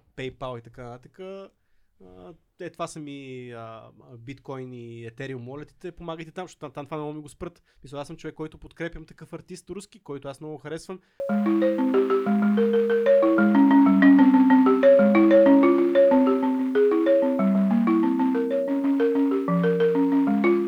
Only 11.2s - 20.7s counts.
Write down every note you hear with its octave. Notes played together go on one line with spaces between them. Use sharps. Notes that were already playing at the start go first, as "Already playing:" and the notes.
Already playing: C#5
G#3
E4
C5
C4
G4
G4
G#3
G#3
A#4
A#4
A#4
C#5
E4
G#3
C#4
C#4
G3
C#4
C4
C4
C4
G4
C#5
G#3
E4
C#5
C#4
F4
F4
C#5
C4
G4
C4
C4
G#4
E4
C#5
C4
G3
G3
A#3
E4
C4
C4
A#4
C#5
C#4
C#4
A#4
C#4
G4
F3
A#4
A#4
C#4
C#4
G#3
F4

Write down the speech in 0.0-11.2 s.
PayPal и така нататък. А, те, това са ми а, биткоин и етериум молетите, помагайте там, защото там, там това да ми го спрат. Мисля, аз съм човек, който подкрепям такъв артист руски, който аз много харесвам.